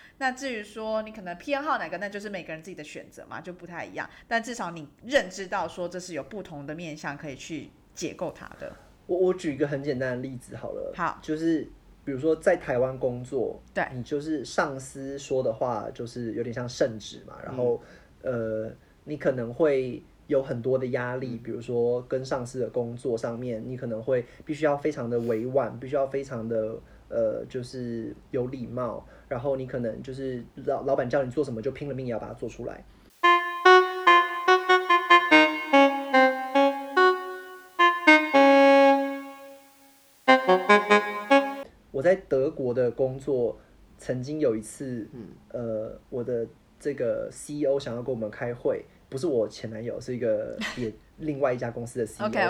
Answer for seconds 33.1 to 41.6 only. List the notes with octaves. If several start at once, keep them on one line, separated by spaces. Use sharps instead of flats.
F4
F#4
F4
F#4
F#4
F4
F4
D#4
C#4
C4
C#4
F#4
F4
D#4
C#4
C4
F#3
G#3
G#3
C#4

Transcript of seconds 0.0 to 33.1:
那至于说你可能偏好哪个，那就是每个人自己的选择嘛，就不太一样。但至少你认知到说这是有不同的面相可以去解构它的。我我举一个很简单的例子好了，好就是比如说在台湾工作，对。你就是上司说的话就是有点像圣旨嘛，然后、呃，你可能会有很多的压力，比如说跟上司的工作上面，你可能会必须要非常的委婉，必须要非常的呃，就是有礼貌，然后你可能就是老老板叫你做什么就拼了命也要把它做出来。